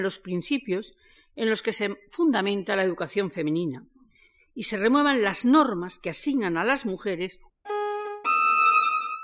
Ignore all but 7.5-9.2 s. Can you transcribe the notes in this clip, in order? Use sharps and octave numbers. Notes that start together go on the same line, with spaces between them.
G#4
D#6 E6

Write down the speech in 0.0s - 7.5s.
los principios en los que se fundamenta la educación femenina y se remuevan las normas que asignan a las mujeres